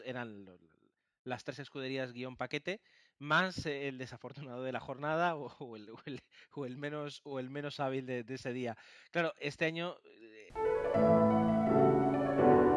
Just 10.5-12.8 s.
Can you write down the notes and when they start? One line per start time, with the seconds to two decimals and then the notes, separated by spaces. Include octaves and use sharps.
10.55 A4
10.65 B4
10.75 C#5
10.84 D5
10.94 A2 E3 A3 E4 E5
11.30 F#5
11.48 E5
11.66 C#3 G3 D4 F#4 A4 E5
11.78 F#5
11.90 F#5
12.02 F#5
12.14 D5
12.26 C#5
12.38 E2 D3 G3 D4 F#4 B4
12.50 G4